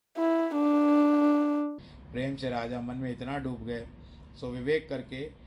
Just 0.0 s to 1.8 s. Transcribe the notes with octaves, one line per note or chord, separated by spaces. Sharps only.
E4
D4